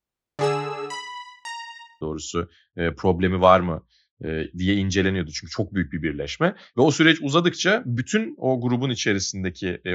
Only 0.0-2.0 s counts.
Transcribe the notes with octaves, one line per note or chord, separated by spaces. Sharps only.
D3 G#4 E6
B5
A#5